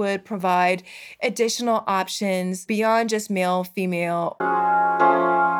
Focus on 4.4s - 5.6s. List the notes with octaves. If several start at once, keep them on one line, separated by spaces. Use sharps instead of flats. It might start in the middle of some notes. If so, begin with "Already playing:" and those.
Already playing: F3 G#3 C#4 F#4
F3 A3 C#4